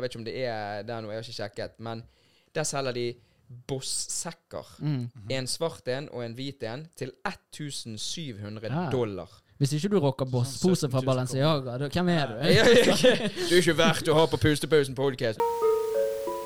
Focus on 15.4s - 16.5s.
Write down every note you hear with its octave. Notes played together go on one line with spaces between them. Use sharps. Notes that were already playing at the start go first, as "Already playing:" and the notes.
Already playing: A#4 A#5
A4
C#5
F4